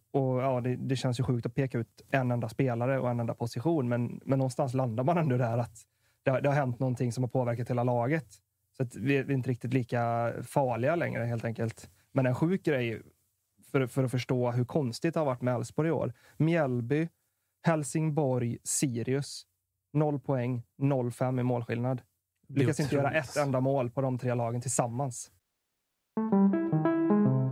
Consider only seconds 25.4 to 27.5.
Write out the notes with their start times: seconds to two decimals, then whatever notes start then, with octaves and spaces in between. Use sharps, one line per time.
26.17 A3
26.32 G3
26.53 E4
26.72 D#3
26.85 E4
27.10 G#3
27.25 C3